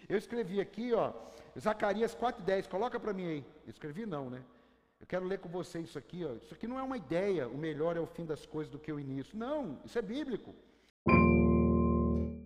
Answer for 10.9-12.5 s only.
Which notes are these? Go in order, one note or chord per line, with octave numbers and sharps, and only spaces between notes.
D#1 F3 C6 D7